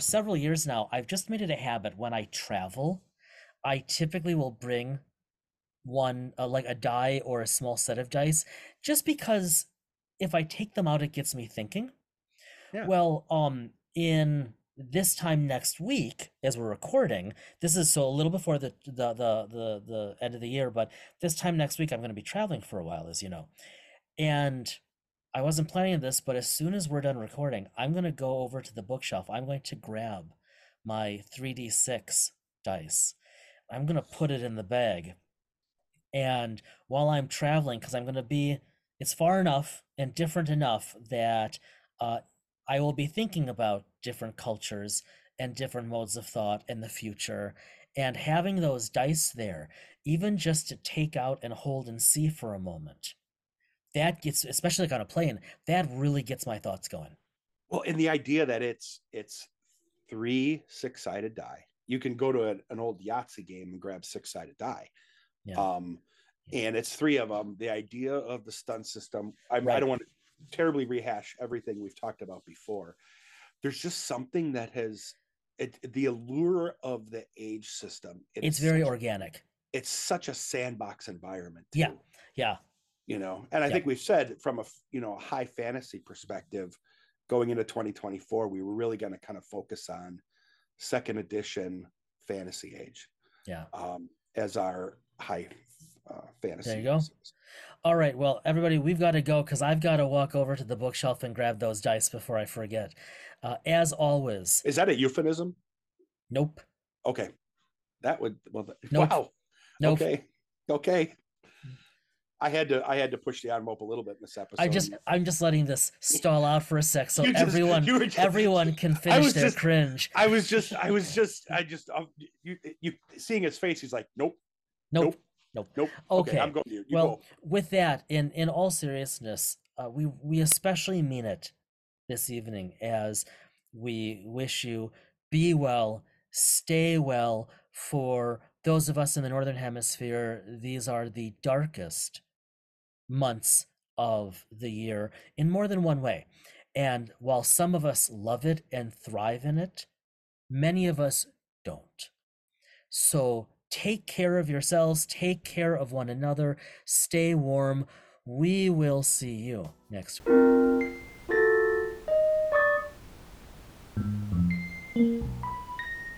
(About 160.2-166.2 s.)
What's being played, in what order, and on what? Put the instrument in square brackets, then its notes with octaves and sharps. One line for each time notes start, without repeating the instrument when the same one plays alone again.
[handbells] C4 D#4 F4 A#4
C7
F4 F#4 A4 A6 A#6
D#5
D5 C#6 D#6 A6
[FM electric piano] G#2
F2
C7
A#3
B1
B5
A#6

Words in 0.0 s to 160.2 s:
several years now, I've just made it a habit when I travel, I typically will bring one uh, like a die or a small set of dice just because if I take them out it gets me thinking. Yeah. Well, um in this time next week as we're recording, this is so a little before the the the the, the end of the year, but this time next week I'm going to be traveling for a while as you know. And I wasn't planning this, but as soon as we're done recording, I'm going to go over to the bookshelf. I'm going to grab my 3d6 dice. I'm going to put it in the bag. And while I'm traveling, because I'm going to be, it's far enough and different enough that uh, I will be thinking about different cultures and different modes of thought in the future. And having those dice there, even just to take out and hold and see for a moment, that gets, especially like on a plane, that really gets my thoughts going. Well, and the idea that it's it's three six sided die. You can go to an, an old Yahtzee game and grab six sided die. Yeah. Um, and it's three of them. The idea of the stun system. I, I Right. don't want to terribly rehash everything we've talked about before. There's just something that has it, the allure of the age system. It it's very such- organic. It's such a sandbox environment. Yeah. Yeah. You know, and I Yeah. think we've said from a you know a high fantasy perspective, going into 2024, we were really going to kind of focus on second edition fantasy age Yeah. um, as our high uh, fantasy. There you go. All right. Well, everybody, we've got to go because I've got to walk over to the bookshelf and grab those dice before I forget. Uh, as always, Is that a euphemism? nope. Okay, that would well. Nope. Wow. Nope. Okay. Okay. I had to. I had to push the envelope a little bit in this episode. I just, I'm just letting this stall out for a sec so just- everyone, just- everyone can finish their just- cringe. I was just. I was just. I just. Uh, you. You seeing his face. He's like, nope. Nope. Nope. Nope. Okay. I'm going to you. You well, go. with that, in in all seriousness, uh, we we especially mean it this evening as we wish you be well, stay well. For those of us in the northern hemisphere, these are the darkest months of the year in more than one way. And while some of us love it and thrive in it, many of us don't. So take care of yourselves, take care of one another, stay warm. We will see you next